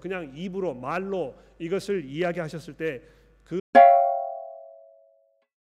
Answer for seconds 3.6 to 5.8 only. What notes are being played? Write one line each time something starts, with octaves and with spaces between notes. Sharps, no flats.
C#5 E5 F5 G5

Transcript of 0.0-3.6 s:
그냥 입으로 말로 이것을 이야기하셨을 때그